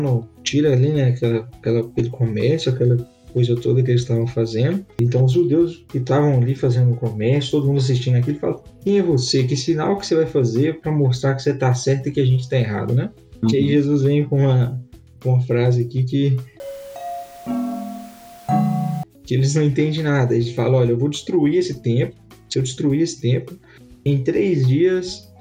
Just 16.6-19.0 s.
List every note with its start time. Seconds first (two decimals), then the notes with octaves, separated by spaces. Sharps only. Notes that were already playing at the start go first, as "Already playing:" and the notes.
Already playing: C#5
16.96 F5
17.46 G#3 B3 D4
18.49 D3 F3 G#3 D4 F#5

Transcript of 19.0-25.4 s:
que eles não entendem nada. Eles falam: olha, eu vou destruir esse templo. Se eu destruir esse templo, em três dias